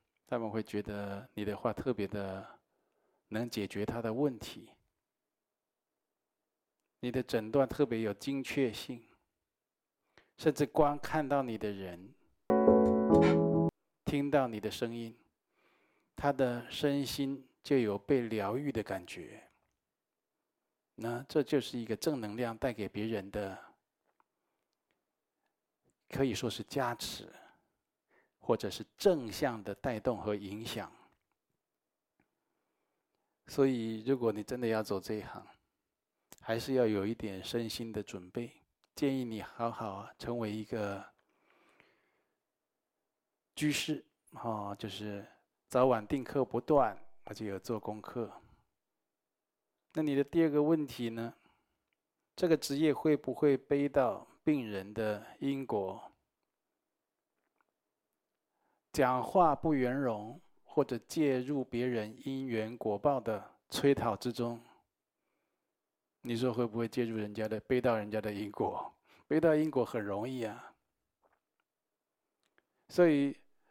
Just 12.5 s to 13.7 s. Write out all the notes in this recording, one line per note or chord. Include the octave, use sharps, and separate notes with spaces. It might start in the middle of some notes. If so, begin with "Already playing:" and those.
Already playing: A3 C#4 F#4 B4
A3 C#4 F#4 B4
E3 G#3 C#4
E3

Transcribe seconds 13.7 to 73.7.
听到你的声音，他的身心就有被疗愈的感觉。那这就是一个正能量带给别人的，可以说是加持，或者是正向的带动和影响。所以，如果你真的要走这一行，还是要有一点身心的准备。建议你好好成为一个。居士，啊，就是早晚定课不断，而且有做功课。那你的第二个问题呢？这个职业会不会背到病人的因果？讲话不圆融，或者介入别人因缘果报的催讨之中，你说会不会介入人家的，背到人家的因果？背到因果很容易啊，所以。